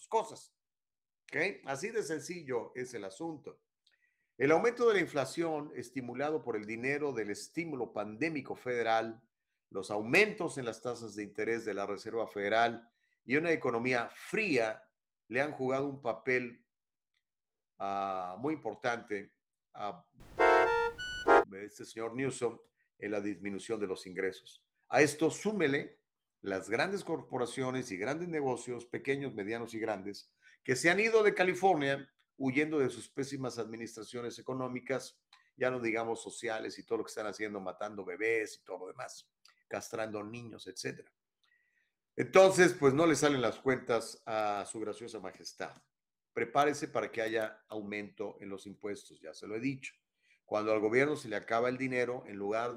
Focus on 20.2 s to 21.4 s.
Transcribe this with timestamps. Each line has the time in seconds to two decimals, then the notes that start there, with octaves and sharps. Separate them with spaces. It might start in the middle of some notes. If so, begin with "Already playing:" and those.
20.39 E4 F#4 A4 A#4 C5 F5
20.65 A#4 A5
20.98 F#6
21.27 C#4 E4 F4 G4 G#4 A#4